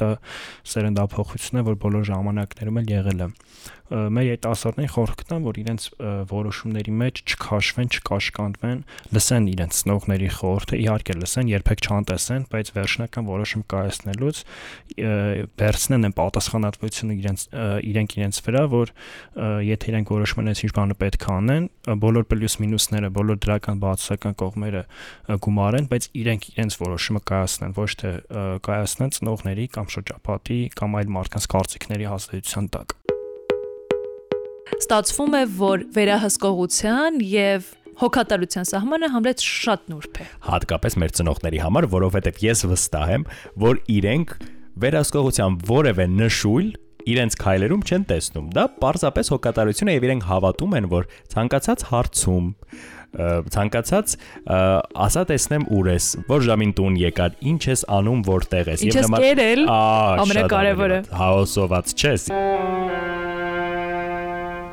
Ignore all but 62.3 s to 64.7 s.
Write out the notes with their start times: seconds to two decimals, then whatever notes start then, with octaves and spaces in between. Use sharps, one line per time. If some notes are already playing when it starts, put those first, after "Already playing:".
Already playing: G3
62.55 F#3
62.88 F3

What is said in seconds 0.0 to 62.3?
դա սերնդափոխություն է, որ բոլոր ժամանակներում էլ եղել է մեր երիտասարդներին խորհուրդ կտամ, որ իրենց որոշումների մեջ չքաշվեն, չկաշկանդվեն, լսեն իրենց ծնողների խորհուրդը, իհարկե լսեն, երբեք չանտեսեն, բայց վերջնական որոշում կայացնելուց վերցնեն այն պատասխանատվությունը իրենց իրենք իրենց վրա, որ եթե իրենք որոշում են ինչ բանը պետք է անեն, բոլոր պլյուս մինուսները, բոլոր դրական բացասական կողմերը գումարեն, բայց իրենք իրենց որոշումը կայացնեն, ոչ թե կայացնեն ծնողների կամ շրջապատի կամ այլ մարդկանց կարծիքների հաստատության տակ ստացվում է, որ վերահսկողության եւ հոգատարության սահմանը համլեց շատ նուրբ է։ Հատկապես մեր ծնողների համար, որովհետև ես վստահ եմ, որ իրենք վերահսկողության որևէ նշույլ իրենց քայլերում չեն տեսնում։ Դա պարզապես հոգատարություն է եւ իրենք հավատում են, որ ցանկացած հարցում ցանկացած ասա տեսնեմ ուր ես, որ ժամին տուն եկար, ինչ ես անում, որտեղ ես եւ նման ամենակարևորը հաոսոված չես